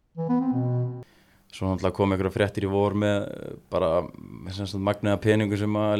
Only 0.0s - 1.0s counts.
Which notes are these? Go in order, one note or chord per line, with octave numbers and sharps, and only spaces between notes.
E3
B3
C4
B2